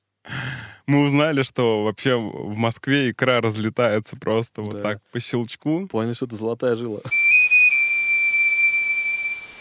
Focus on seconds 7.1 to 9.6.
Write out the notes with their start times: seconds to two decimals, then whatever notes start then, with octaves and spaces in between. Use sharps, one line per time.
7.12 D7
7.31 D#7
7.51 D#7
7.71 D7